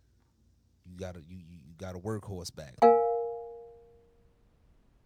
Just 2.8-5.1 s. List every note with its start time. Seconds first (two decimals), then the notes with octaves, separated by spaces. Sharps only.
2.82 A#4 F5 G#5